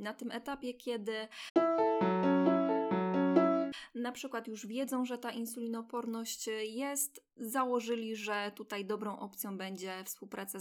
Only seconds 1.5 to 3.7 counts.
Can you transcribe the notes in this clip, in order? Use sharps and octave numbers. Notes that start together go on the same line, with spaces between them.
E4
A4
F#3
C#4
E4
A4
F#3
C#4
E4